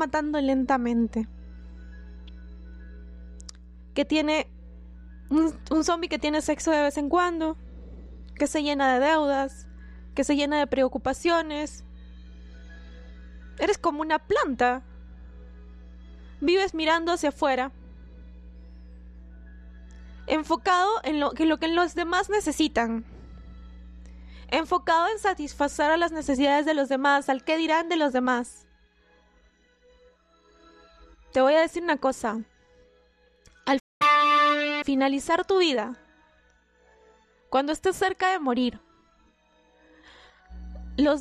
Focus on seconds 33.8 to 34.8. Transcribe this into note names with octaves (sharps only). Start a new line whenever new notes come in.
D4 D6